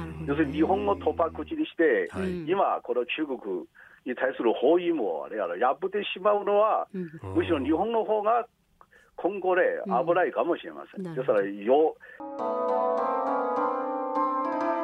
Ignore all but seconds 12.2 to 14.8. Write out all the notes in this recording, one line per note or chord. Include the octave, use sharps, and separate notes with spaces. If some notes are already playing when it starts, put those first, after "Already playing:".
Already playing: C#4 D#4
A3 B3
A3 B3
A#3 C4
B3 C#4
C4 D4
C4 D4
E4
D#4
D4 E4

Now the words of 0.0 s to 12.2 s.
要するに日本を突破口にして、はい、今、この中国に対する包囲網をね、破ってしまうのは、うん、むしろ日本の方が今後ね、危ないかもしれません。うん、ですから、よ